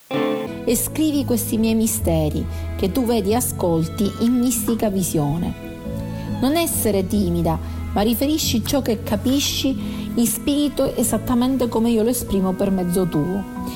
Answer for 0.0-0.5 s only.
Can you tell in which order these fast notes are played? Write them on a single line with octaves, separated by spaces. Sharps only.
C4 D3 A3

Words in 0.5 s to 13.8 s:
e scrivi questi miei misteri che tu vedi e ascolti in mistica visione non essere timida, ma riferisci ciò che capisci in spirito esattamente come io lo esprimo per mezzo tuo.